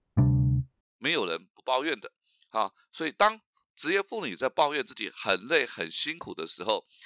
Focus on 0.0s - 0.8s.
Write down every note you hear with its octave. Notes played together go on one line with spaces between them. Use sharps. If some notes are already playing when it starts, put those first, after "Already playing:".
D2 C3 G3 D4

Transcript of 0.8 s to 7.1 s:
没有人不抱怨的。啊，所以当职业妇女在抱怨自己很累、很辛苦的时候，